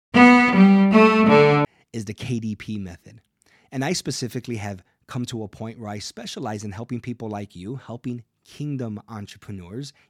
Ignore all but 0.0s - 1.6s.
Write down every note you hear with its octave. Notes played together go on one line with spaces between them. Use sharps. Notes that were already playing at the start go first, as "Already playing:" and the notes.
B3
G3
A3
D3